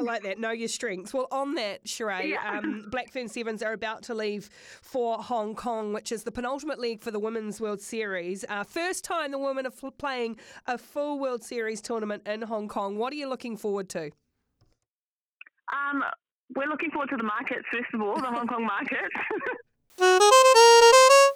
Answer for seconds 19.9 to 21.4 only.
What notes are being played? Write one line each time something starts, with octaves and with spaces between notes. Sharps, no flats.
F#4
G#4
C5
C5
A#4
A#4
C5
C#5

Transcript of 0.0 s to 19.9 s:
I like that. Know your strengths. Well, on that, Shiray, yeah. um, Black Ferns Sevens are about to leave for Hong Kong, which is the penultimate league for the Women's World Series. Uh, first time the women are playing a full World Series tournament in Hong Kong. What are you looking forward to? Um, we're looking forward to the markets first of all, the Hong Kong markets.